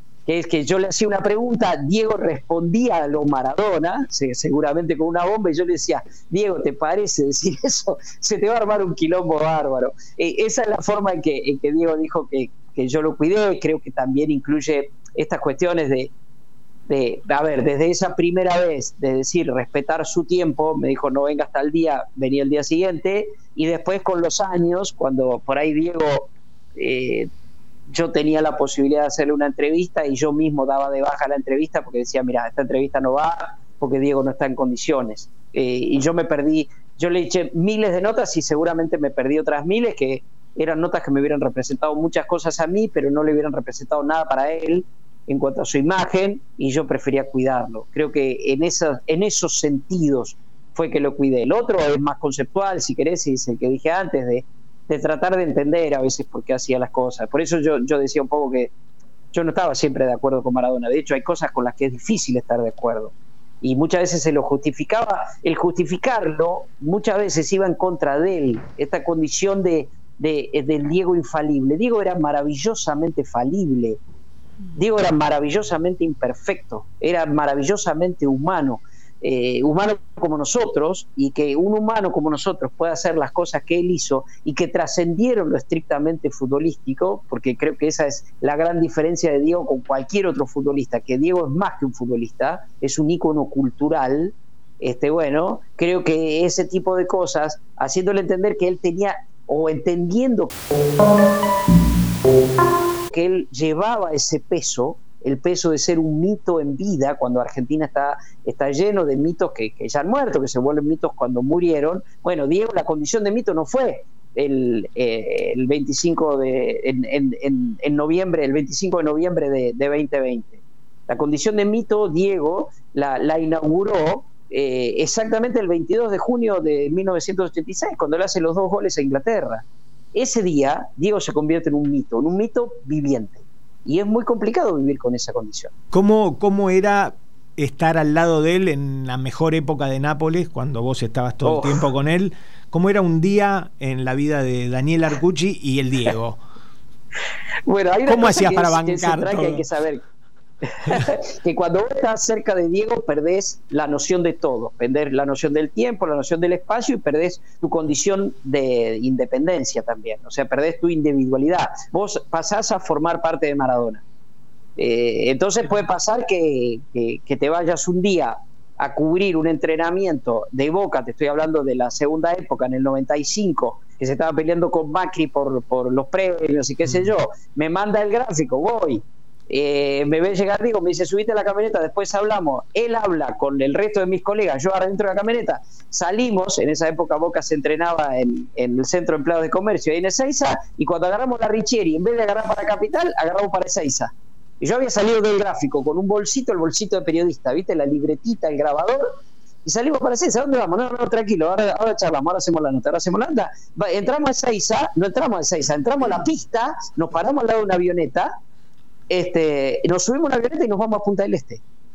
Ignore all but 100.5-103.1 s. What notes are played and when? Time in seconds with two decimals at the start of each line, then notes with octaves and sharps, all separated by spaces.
100.71 D3
100.99 G#3
101.18 D5
101.43 B5
101.68 A#1
102.25 C3
102.58 F4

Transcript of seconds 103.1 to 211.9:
que él llevaba ese peso, el peso de ser un mito en vida, cuando Argentina está, está lleno de mitos que, ya han muerto, que se vuelven mitos cuando murieron. Bueno, Diego, la condición de mito no fue el, eh, el 25 de, en, noviembre, el 25 de noviembre de, 2020. La condición de mito, Diego, la, inauguró eh, exactamente el 22 de junio de 1986, cuando le hace los dos goles a Inglaterra. Ese día, Diego se convierte en un mito, en un mito viviente y es muy complicado vivir con esa condición. ¿Cómo, cómo era estar al lado de él en la mejor época de Nápoles, cuando vos estabas todo el oh. tiempo con él? ¿Cómo era un día en la vida de Daniel Arcucci y el Diego? bueno, ¿Cómo hacías para bancar? Que hay que saber que cuando vos estás cerca de Diego perdés la noción de todo, perdés la noción del tiempo, la noción del espacio y perdés tu condición de independencia también, o sea, perdés tu individualidad. Vos pasás a formar parte de Maradona. Eh, entonces puede pasar que, te vayas un día a cubrir un entrenamiento de Boca, te estoy hablando de la segunda época, en el 95, que se estaba peleando con Macri por, por los premios y qué sé yo, me manda el gráfico, voy, eh, me ve llegar, digo, me dice, subiste a la camioneta, después hablamos, él habla con el resto de mis colegas, yo adentro de la camioneta, salimos, en esa época Boca se entrenaba en, el Centro de Empleados de Comercio, ahí en Ezeiza, y cuando agarramos la Richieri, en vez de agarrar para Capital, agarramos para Ezeiza. Y yo había salido del gráfico con un bolsito, el bolsito de periodista, ¿viste? La libretita, el grabador, y salimos para Ezeiza. ¿Dónde vamos? No, no, tranquilo, ahora, charlamos, ahora hacemos la nota, ahora hacemos la nota. entramos a Ezeiza, no entramos a Ezeiza, entramos a la pista, nos paramos al lado de una avioneta, este, nos subimos a una avioneta y nos vamos a Punta del Este.